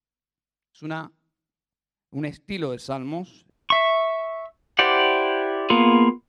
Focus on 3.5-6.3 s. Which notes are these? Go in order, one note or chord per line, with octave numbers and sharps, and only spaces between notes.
E5 C#6
E4 G4 C5 D5 F#5
A#3 B3 F4 G#4